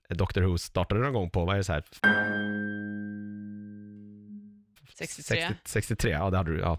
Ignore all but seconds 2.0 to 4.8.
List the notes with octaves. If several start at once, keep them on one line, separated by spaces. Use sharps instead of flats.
G#2 G6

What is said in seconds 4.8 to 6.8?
63. 60, 63, ja det hade du, ja.